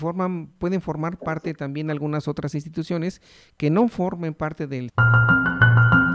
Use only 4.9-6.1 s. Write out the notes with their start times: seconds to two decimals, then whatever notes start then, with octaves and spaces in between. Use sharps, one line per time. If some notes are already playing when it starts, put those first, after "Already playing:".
4.98 A#2 F6
5.14 F6
5.29 F3 C4 F6
5.46 F#6
5.60 A#2 F#6
5.77 F6
5.92 F3 C4 F6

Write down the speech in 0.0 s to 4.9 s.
forman, pueden formar parte también algunas otras instituciones que no formen parte del